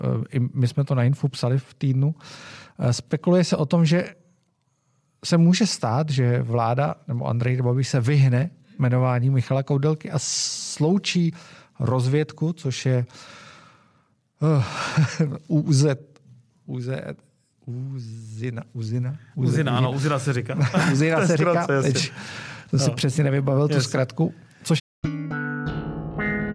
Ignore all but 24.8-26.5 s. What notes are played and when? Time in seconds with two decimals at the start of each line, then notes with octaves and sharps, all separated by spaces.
25.04 D#3 C#4 D4
25.31 D3 B3
25.66 D1 A1 D#3
26.18 G#3 B3